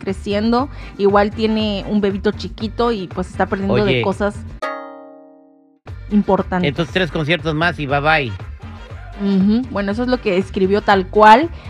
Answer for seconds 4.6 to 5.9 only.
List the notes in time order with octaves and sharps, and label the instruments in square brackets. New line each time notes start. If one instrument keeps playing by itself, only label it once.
[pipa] D#3 C#4 D#5